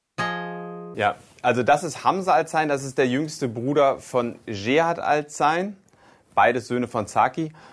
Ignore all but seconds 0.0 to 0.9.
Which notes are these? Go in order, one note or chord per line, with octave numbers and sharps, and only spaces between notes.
F3 G#4 D#5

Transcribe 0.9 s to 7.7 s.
Ja, also das ist Hamza Altsein, das ist der jüngste Bruder von Jehad Altsein beides Söhne von Zaki.